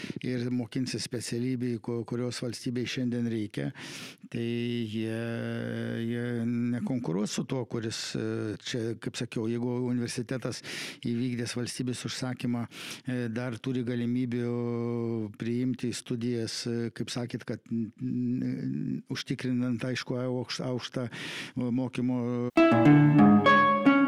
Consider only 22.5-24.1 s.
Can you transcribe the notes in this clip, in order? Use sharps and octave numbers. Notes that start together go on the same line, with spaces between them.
E4
A#2
D3
G#2
C#5
C#4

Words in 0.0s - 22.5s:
ir mokinsis specialybėje, kurios valstybėje šiandien reikia, tai jie, jie nekonkuruos su tuo, kuris čia, kaip sakiau, jeigu universitetas įvykdęs valstybės užsakymą e, dar turi galimybių priimti studiją studijas, kaip sakėt, kad užtikrinant, aišku, aukštą mokymo